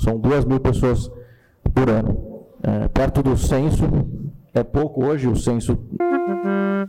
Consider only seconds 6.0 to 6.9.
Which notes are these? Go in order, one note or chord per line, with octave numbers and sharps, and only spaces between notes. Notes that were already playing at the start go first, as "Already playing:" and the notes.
Already playing: F4
C#4
G3
G3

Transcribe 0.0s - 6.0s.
São duas mil pessoas por ano. É, perto do censo, é pouco hoje, o censo